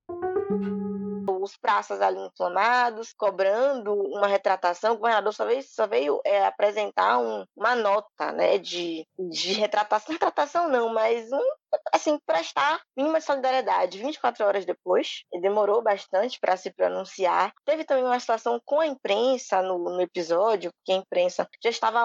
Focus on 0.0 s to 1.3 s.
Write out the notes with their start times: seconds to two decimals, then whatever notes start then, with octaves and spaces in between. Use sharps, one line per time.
0.09 F4
0.22 F#4
0.36 G4
0.50 G3 G#4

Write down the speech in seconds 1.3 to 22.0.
Os praças ali inflamados, cobrando uma retratação. O governador só veio, só veio é, apresentar um, uma nota, né? De, de retratação. Retratação não, mas um assim, prestar mínima solidariedade 24 horas depois. Demorou bastante para se pronunciar. Teve também uma situação com a imprensa no, no, episódio, porque a imprensa já estava